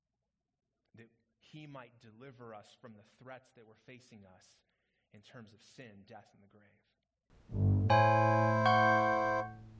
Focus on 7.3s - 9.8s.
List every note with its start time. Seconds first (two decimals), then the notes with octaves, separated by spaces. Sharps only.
7.49 G1
7.90 A2 E4 C5 C#5 G#5
8.66 F#5 C#6 G6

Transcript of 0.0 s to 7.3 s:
That he might deliver us from the threats that were facing us in terms of sin, death, and the grave.